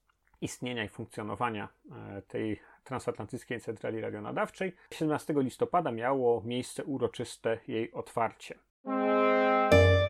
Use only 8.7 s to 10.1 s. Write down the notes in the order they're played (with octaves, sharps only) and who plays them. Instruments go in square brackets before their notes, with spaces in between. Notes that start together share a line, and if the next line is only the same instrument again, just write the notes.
[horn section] G#3 C4
[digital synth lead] F#2 [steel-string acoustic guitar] D5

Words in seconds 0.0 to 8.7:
istnienia i funkcjonowania e, tej transatlantyckiej centrali radionadawczej. 17 listopada miało miejsce uroczyste jej otwarcie.